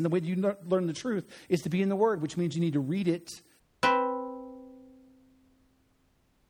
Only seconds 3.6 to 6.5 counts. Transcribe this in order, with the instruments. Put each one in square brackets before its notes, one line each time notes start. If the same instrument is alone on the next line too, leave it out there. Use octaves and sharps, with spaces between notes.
[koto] C4 B4